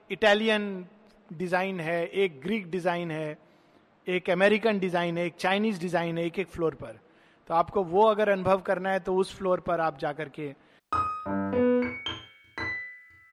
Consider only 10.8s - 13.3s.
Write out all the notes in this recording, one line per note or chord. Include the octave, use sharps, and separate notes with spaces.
D#6
G2
B3
C#7
G7
B6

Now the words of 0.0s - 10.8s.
इटालियन डिज़ाइन है, एक ग्रीक डिज़ाइन है, एक अमेरिकन डिज़ाइन है, एक चाइनीज़ डिज़ाइन है एक एक फ्लोर पर। तो आपको वो अगर अनुभव करना है तो उस फ्लोर पर आप जाकर के,